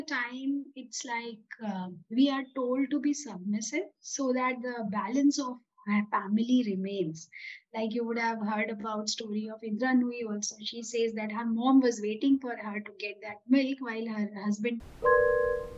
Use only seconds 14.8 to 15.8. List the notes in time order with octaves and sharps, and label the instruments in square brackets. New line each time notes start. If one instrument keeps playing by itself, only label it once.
[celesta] A#4 B4 D5 C6 G#6